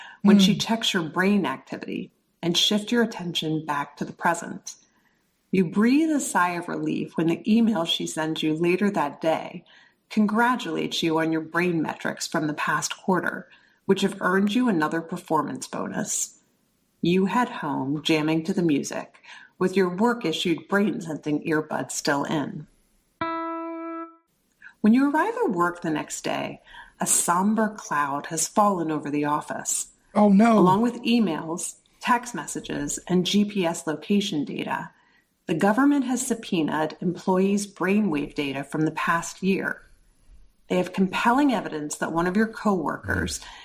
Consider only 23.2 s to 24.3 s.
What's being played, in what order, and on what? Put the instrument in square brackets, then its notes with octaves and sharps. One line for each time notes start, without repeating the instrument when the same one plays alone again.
[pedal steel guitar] E4